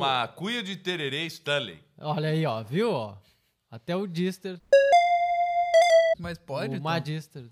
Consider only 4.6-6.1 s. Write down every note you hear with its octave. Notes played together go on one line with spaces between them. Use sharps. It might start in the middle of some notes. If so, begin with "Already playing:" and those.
C#5
F5
E5
F5
E5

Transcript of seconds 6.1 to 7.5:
Mas pode, O Tom? Magister.